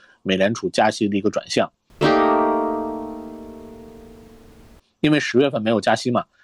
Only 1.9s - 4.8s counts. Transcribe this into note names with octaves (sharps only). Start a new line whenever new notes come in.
A3 A#3 D#4 G4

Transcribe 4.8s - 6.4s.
因为十月份没有加息嘛，